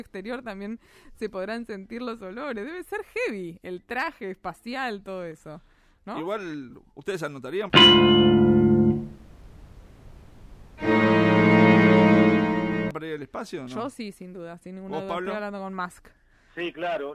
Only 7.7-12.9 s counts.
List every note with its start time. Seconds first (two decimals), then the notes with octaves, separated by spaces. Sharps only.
7.74 D2 G#2 F4 B5
10.82 A2 F3 G#3 D#4